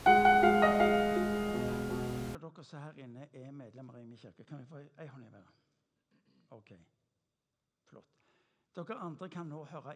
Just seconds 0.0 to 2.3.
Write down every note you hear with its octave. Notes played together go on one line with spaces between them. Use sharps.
G#3 F#5
F#5
G#3 F5
D#5
G#3 F5
G#3
B2
B2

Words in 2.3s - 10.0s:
av dere som her inne er medlemmer i min kirke? Kan vi få ei hånd i været? OK. Flott. Dere andre kan nå høre